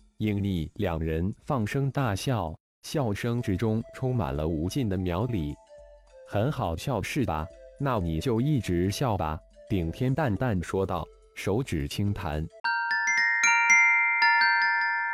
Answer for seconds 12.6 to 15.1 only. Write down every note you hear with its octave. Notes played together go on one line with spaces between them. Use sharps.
A#5 F6 G6
A6
C7
A#6
A#5 F6 D7
C7
A#5 F6 A6
G6
A6
A6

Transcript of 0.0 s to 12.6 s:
隐匿两人放声大笑，笑声之中充满了无尽的苗理。很好笑是吧？那你就一直笑吧。”顶天淡淡说道，手指轻弹，